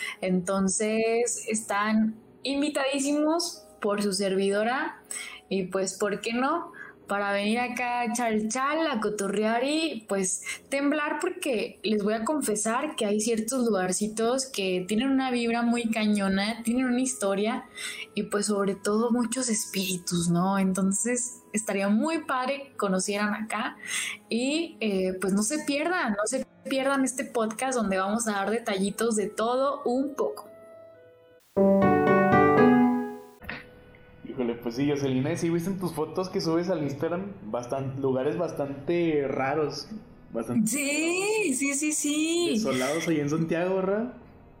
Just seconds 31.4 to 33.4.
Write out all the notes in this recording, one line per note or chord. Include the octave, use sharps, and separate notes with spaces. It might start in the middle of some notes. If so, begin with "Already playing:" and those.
G3
D3 F#4
G3 F#4
D3 G4
B3 G#4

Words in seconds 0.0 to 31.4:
Entonces están invitadísimos por su servidora y pues, ¿por qué no? Para venir acá a echar chal, a cotorrear y pues temblar porque les voy a confesar que hay ciertos lugarcitos que tienen una vibra muy cañona, tienen una historia y pues sobre todo muchos espíritus, ¿no? Entonces estaría muy padre que conocieran acá y eh, pues no se pierdan, no se pierdan este podcast donde vamos a dar detallitos de todo un poco.